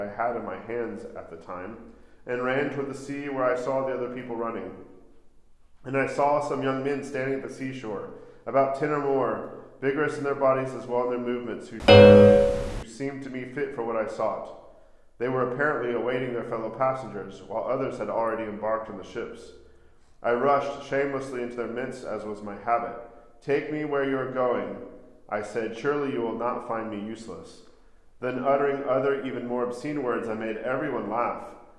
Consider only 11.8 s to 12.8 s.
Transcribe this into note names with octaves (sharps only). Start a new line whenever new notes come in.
G#2 B4 C#5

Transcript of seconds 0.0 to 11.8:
I had in my hands at the time, and ran toward the sea where I saw the other people running. And I saw some young men standing at the seashore, about ten or more, vigorous in their bodies as well as in their movements, who